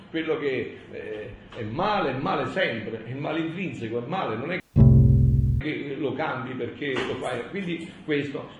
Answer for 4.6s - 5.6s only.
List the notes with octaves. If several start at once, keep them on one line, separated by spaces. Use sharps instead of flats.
F#1 C2 A2 C3